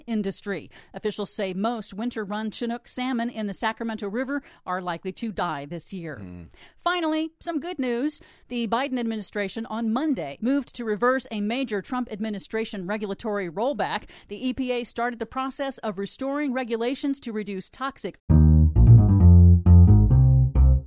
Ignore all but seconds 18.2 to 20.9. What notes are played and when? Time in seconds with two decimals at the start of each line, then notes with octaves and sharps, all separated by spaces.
18.30 D#2 D#3
18.76 A#1 A#2
18.87 A#1 A#2
18.98 G#1 G#2
19.09 G2
19.20 F2
19.66 F2
19.87 G#1 G#2
20.10 C2 C3
20.55 C2 C3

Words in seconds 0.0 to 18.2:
industry. Officials say most winter run Chinook salmon in the Sacramento River are likely to die this year. Mm. Finally, some good news. The Biden administration on Monday moved to reverse a major Trump administration regulatory rollback. The EPA started the process of restoring regulations to reduce toxic